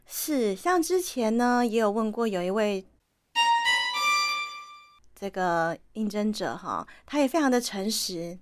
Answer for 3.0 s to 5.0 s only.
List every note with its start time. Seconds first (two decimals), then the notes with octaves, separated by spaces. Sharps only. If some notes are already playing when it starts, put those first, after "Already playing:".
3.36 A#5
3.65 B5
3.95 D6